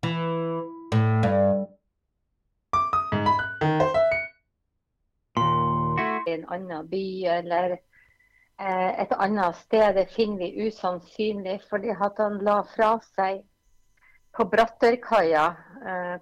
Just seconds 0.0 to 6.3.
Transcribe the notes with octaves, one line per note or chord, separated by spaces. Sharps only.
E3
A2
G2
D6
D#6
G#2
B5
F#6
D#3
C5
E5
C#7
D#2 A#2 C6
A3 E4 F#4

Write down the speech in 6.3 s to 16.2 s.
i en annen by eller eh, et annet sted, det finner vi usannsynlig. Fordi han la fra seg på Brattørkaia, eh,